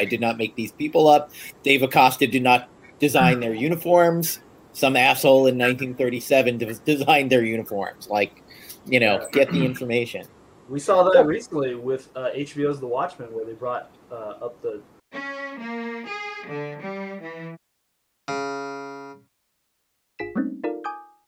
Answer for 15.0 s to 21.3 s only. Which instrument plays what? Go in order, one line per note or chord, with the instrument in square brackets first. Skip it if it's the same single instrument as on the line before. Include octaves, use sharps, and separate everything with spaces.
[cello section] C#4
A#3
G#4
D3
G3
E3
[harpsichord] C#3
[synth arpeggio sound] G#1 F4 G#4 B6 E7
G3 A3 A#3 C4 C#4 D#4
D#4 F4 A4 A#4 D5 F5
G#5 D6 D#6 G6